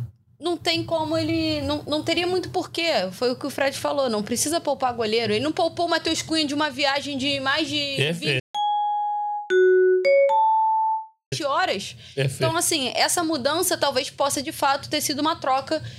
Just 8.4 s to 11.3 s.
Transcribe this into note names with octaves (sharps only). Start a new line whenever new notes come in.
G#5
F#4
C#5
A5